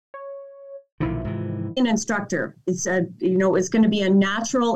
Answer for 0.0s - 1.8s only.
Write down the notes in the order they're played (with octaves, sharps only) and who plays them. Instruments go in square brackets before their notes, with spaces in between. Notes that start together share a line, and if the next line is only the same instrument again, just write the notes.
[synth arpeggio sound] C#5
[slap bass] B1 A#2 D3 [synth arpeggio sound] D#3 F3 E4
[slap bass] G#2 C3 E3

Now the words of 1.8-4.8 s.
an instructor. It's a, you know, it's going to be a natural